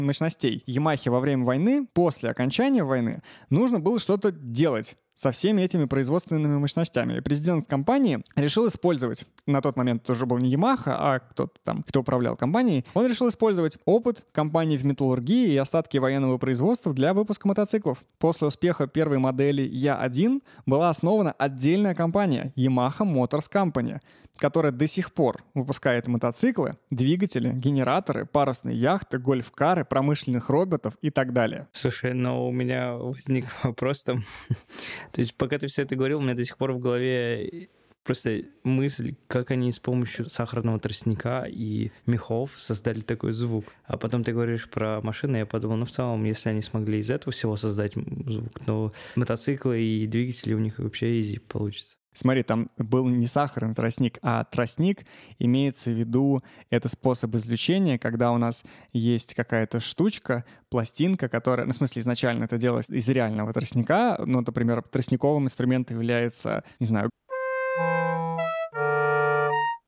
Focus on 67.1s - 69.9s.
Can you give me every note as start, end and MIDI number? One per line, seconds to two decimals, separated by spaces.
67.31 68.17 72
67.77 68.45 52
68.36 68.62 76
68.75 69.60 50
68.75 69.48 70
68.75 69.48 74
69.49 69.71 82